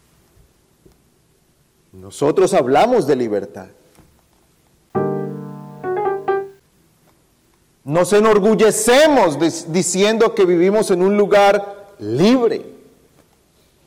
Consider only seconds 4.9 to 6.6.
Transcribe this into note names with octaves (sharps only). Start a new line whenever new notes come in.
D3 G3 A#3 D#4 G4
F#4
G#4
G4
G4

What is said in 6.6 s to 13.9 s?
Nos enorgullecemos diciendo que vivimos en un lugar libre.